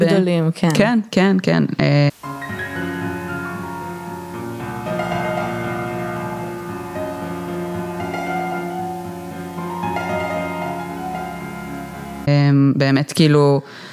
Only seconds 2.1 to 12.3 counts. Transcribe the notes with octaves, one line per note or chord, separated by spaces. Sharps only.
C#3 C6
A#6
F#2
G#6
F3 F#6
F#2
C#3 F6
C#6
F#2
A#5
F3
F#2
A#2
C2
F3 D#5
F5
C2 F5
D#5
A#2 F5
C2
F3
C2
F3
F#2
F#2 D#5
F3
F3
F#2
F#2 F5
F5
F3 F#5
F5
F3 F5
F#5
F#2
F#2
F3
F3 C6
A#5
F#2 G#5
F5
F#2 D#5
F5
D#5
F3
C#3 F5
G#5
C#2
F#5
F3 F5
C#2
C#3
C#2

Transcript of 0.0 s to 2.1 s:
גדולים, כן. כן, כן, כן.